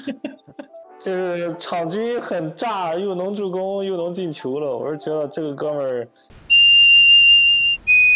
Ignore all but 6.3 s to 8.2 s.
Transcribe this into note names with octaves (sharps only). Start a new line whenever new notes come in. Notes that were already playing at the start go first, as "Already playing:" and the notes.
F7
D#7